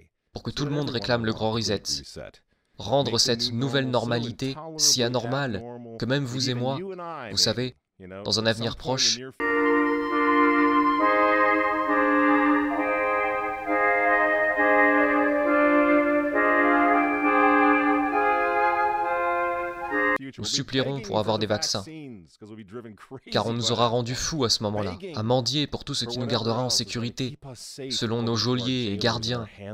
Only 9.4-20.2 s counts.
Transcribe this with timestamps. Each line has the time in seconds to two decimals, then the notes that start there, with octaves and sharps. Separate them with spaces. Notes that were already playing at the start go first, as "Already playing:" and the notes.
Already playing: D4 F4 A#4 A#5
9.63 C6
9.74 A#5
9.83 C6
10.08 D4 F4 A#4
10.97 D#4 G#4 C5
11.86 D4 G#4 C5 A#5
12.69 F5
12.75 D#4 G#4 C5 G5
13.64 D#4 G#4 C5 F5
14.09 D#5
14.48 F5
14.53 D4 G#4 C5 D#5
14.92 D#5
14.98 D5
15.43 D4 F4 C5
16.22 D5
16.32 D4 F4 G#4 C5 D#5
16.62 F5
16.92 G5
17.21 D4 G#4 C5
18.02 G5
18.10 F4 G#4 C5 G#5
19.00 F4 C5
19.80 G#5
19.89 D4 G#4 C5 A#5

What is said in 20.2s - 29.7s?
nous supplierons pour avoir des vaccins, car on nous aura rendus fous à ce moment-là, à mendier pour tout ce qui nous gardera en sécurité, selon nos geôliers et gardiens,